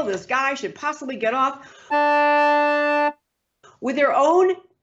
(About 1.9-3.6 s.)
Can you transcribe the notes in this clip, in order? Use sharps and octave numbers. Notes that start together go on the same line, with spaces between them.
D4 A5